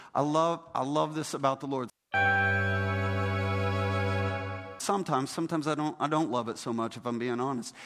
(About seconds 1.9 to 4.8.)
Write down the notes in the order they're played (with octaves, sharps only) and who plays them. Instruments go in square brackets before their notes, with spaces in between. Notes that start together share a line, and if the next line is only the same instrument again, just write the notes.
[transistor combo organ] G2 E5 [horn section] C#4 B4 C#5 [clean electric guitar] G5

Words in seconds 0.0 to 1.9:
I love, I love this about the Lord.